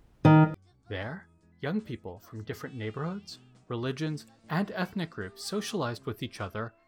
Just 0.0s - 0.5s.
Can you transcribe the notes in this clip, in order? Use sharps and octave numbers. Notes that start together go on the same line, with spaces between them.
D#3